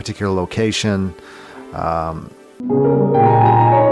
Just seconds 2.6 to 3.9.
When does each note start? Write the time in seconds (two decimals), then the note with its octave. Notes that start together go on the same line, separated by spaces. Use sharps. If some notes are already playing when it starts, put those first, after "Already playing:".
Already playing: B3
2.69 C#3 G#4
2.84 A#4
2.92 G3
3.14 A#2 G5
3.26 A#5
3.30 G#5
3.37 A#2
3.45 A#5
3.60 D#4 G#5
3.71 C#5